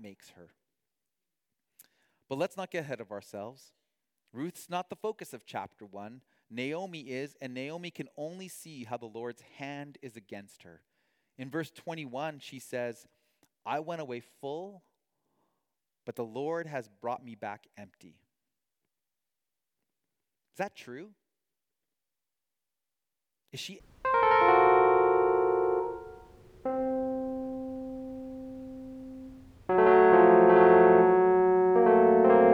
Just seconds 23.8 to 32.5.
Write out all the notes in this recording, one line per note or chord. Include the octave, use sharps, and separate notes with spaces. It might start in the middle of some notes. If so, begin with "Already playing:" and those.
C5
A#4
A4
A#4
F4
F#4
C4
F#3
A3
F#3
F3
A3
F#3
A#3
A3
C4
A#3